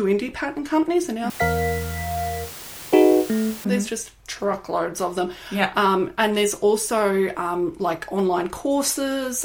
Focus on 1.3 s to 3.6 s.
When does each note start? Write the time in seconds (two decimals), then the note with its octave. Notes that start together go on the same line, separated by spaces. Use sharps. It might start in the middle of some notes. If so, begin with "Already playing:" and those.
1.40 E2 A#4 F5 B6
2.93 D#4 F#4 G#4 B4
3.30 A3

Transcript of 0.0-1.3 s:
indie pattern companies, and now